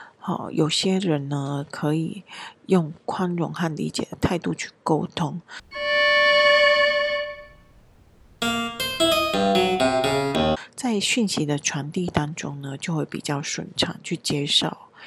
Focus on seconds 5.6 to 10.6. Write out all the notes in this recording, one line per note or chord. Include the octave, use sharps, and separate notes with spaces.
D5 C#6
A#3
C5
E4
D#5
G2
F#3
C3
C#3
D#2